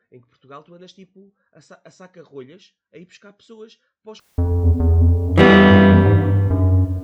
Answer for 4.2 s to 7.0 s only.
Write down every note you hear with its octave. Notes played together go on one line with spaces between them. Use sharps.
F2
E2
E2
F2
F#2
F2 E3 G3 B3
G2
F#2
G#2
G2
F#2